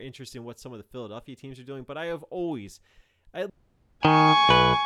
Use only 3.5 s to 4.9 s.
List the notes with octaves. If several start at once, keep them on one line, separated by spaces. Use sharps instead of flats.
D#3 G#5 C#6
B1 B4